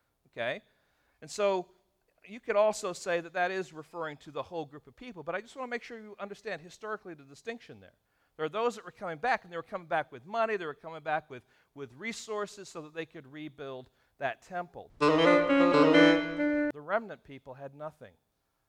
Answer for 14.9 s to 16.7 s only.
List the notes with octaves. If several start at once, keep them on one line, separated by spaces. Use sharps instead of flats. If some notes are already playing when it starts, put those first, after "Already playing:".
D3
D#3
E3
F3 D4
C#4
F3
D3 C#4
D#3
E3 D4
D4